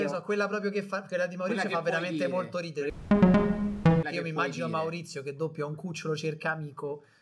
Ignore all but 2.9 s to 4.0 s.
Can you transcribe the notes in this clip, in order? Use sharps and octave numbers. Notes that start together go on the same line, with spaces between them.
G#3
F#3
G#3
E3